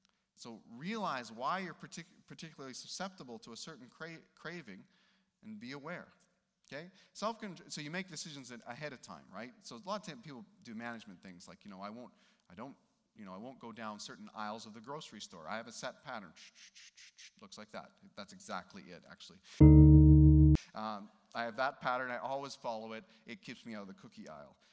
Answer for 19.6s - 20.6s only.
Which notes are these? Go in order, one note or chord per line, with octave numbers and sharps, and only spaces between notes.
D2 D3 D#4